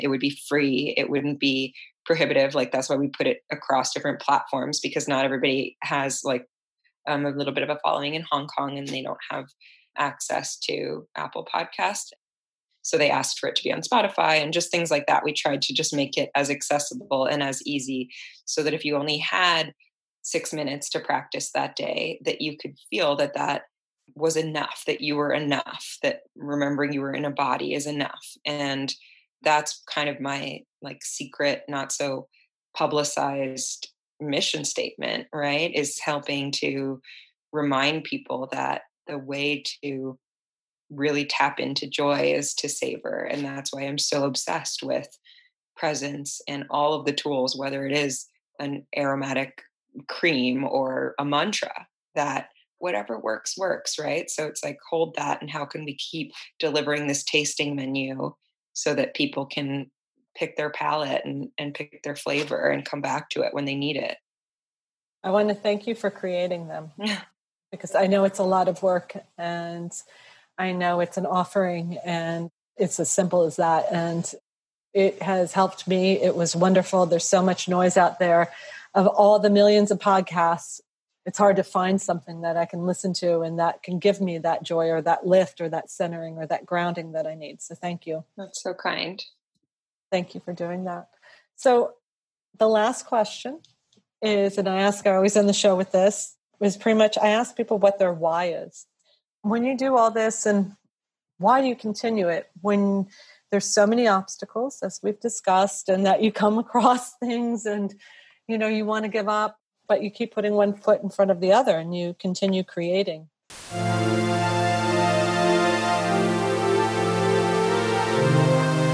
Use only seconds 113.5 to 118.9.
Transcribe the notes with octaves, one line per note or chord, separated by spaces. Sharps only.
A2 F3 F5
A5
D#5
F4
A2 F3 G4
A4
A4
A#4
C3 D#3 C5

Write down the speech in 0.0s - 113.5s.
It would be free. It wouldn't be prohibitive. Like that's why we put it across different platforms because not everybody has like um, a little bit of a following in Hong Kong and they don't have access to Apple Podcast. So they asked for it to be on Spotify and just things like that. We tried to just make it as accessible and as easy so that if you only had six minutes to practice that day, that you could feel that that was enough, that you were enough, that remembering you were in a body is enough. And that's kind of my like secret, not so publicized mission statement, right? Is helping to remind people that the way to really tap into joy is to savor. And that's why I'm so obsessed with presence and all of the tools, whether it is an aromatic cream or a mantra, that whatever works, works, right? So it's like, hold that. And how can we keep delivering this tasting menu so that people can pick their palate and, and pick their flavor and come back to it when they need it? I want to thank you for creating them because I know it's a lot of work and I know it's an offering and it's as simple as that. And it has helped me. It was wonderful. There's so much noise out there of all the millions of podcasts. It's hard to find something that I can listen to and that can give me that joy or that lift or that centering or that grounding that I need. So thank you. That's so kind. Thank you for doing that. So the last question is, and I ask, I always end the show with this, is pretty much I ask people what their why is. When you do all this and why do you continue it when there's so many obstacles as we've discussed and that you come across things and you know you want to give up but you keep putting one foot in front of the other and you continue creating?